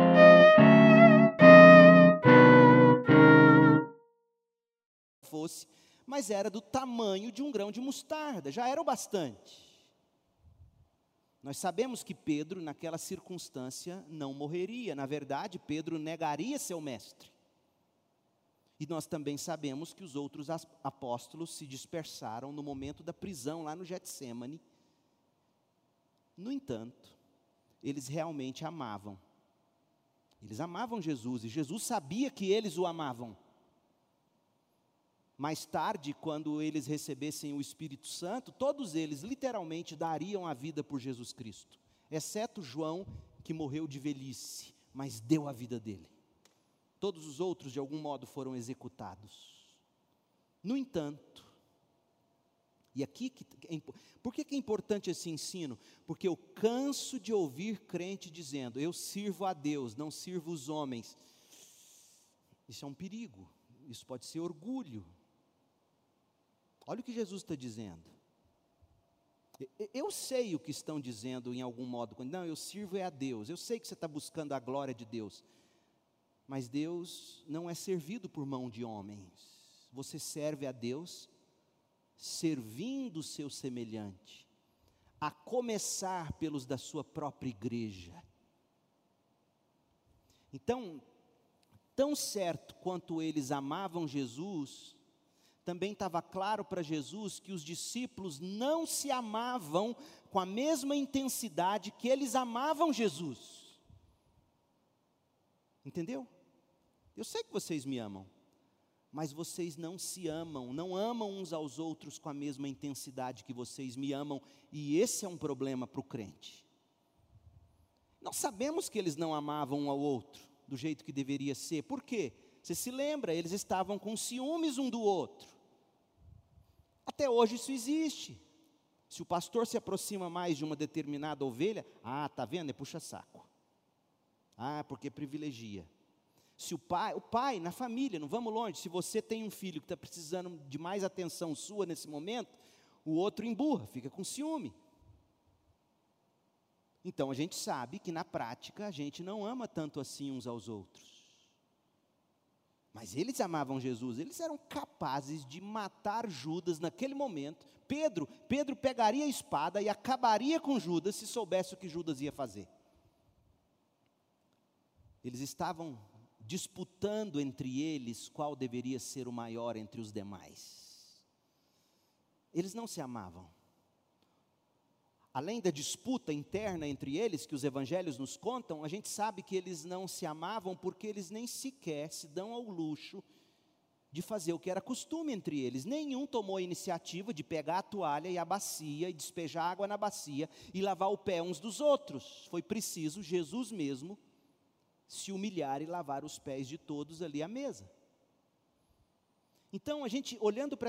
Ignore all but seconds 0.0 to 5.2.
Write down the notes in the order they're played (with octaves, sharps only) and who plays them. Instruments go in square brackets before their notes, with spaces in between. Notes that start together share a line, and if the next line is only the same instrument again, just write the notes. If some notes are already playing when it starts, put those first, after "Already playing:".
Already playing: [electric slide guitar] F3 G#3 C4 F4
[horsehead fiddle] D#5
[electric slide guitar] D3 F#3 A3 C#4 [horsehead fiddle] E5
[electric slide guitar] D3 F3 G#3 C4 [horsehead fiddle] D#5
[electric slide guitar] C3 D#3 F#3 B3 D4 [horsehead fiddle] B4
[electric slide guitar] C3 D#3 G#3 C#4 [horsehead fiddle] A#4